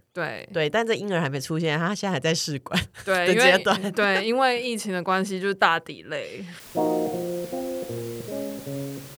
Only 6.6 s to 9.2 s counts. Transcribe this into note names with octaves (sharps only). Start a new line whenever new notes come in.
F3 A#3 D#4 F#4
F3
C4 F4
A#2
G#3 C#4
C#3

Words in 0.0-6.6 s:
对对，但这婴儿还没出现，他现在还在试管对的阶段。对，因为疫情的关系，就是大 delay。